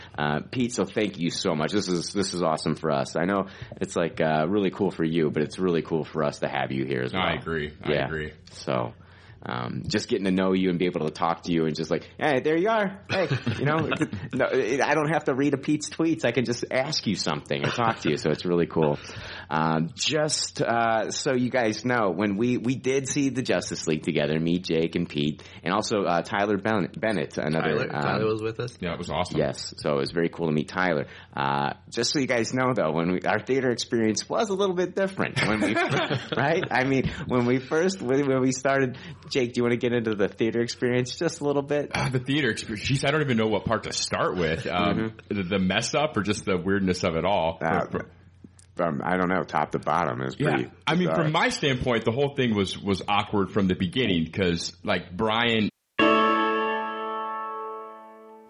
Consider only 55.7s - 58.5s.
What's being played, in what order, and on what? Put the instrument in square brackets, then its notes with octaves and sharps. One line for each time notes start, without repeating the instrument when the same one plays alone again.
[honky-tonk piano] A3 E4 D5 [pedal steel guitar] A4 C#5